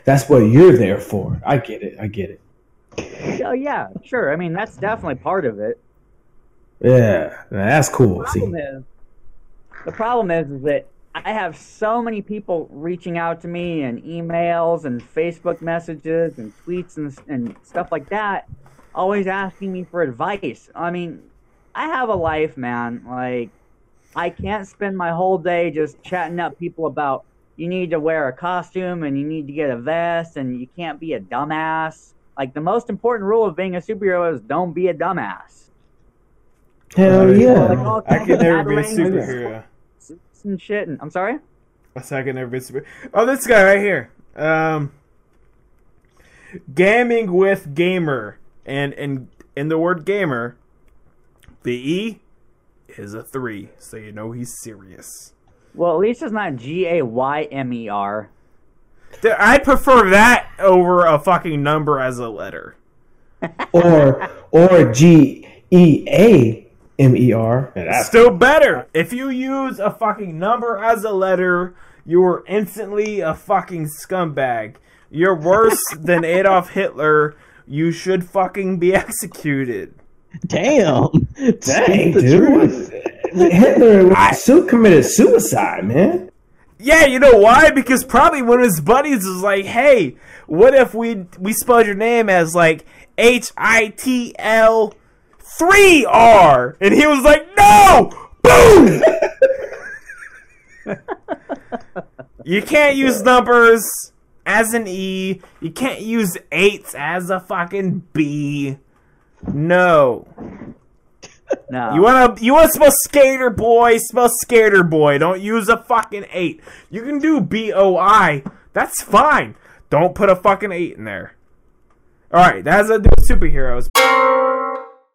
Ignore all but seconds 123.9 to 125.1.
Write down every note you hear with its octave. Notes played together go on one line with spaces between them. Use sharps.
C4 C#4 A#4 C#6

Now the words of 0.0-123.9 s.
That's what you're there for. I get it. I get it. Oh yeah, sure. I mean, that's definitely part of it. Yeah, that's cool. See, problem is, the problem is, is that I have so many people reaching out to me and emails and Facebook messages and tweets and, and stuff like that, always asking me for advice. I mean, I have a life, man. Like, I can't spend my whole day just chatting up people about you need to wear a costume and you need to get a vest and you can't be a dumbass. Like, the most important rule of being a superhero is don't be a dumbass. hell Like, yeah. all I kinds could never be a superhero. and shit. And, I'm sorry? I said I could never be a super. Oh, this guy right here. Um, gaming with gamer, and and in the word gamer, the e is a three, so you know he's serious. Well, at least it's not G A Y M E R. Th- I prefer that over a fucking number as a letter. or or G E A M E R. Still better. If you use a fucking number as a letter, you are instantly a fucking scumbag. You're worse than Adolf Hitler. You should fucking be executed. Damn. Dang, Speak the dude. truth. Hitler with the suit committed suicide, man. Yeah, you know why? Because probably one of his buddies was like, "Hey, what if we we spelled your name as like H I T L three R?" And he was like, "No, boom." you can't use numbers as an E. You can't use eights as a fucking B. No. No. You wanna you wanna spell skater boy, spell skater boy. Don't use a fucking eight. You can do B O I. That's fine. Don't put a fucking eight in there. All right, that has to do with superheroes.